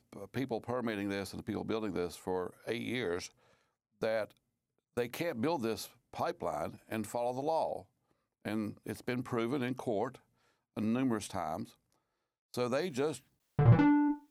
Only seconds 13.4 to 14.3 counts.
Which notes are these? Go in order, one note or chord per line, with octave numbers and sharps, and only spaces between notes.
D3
A#2
E3
D4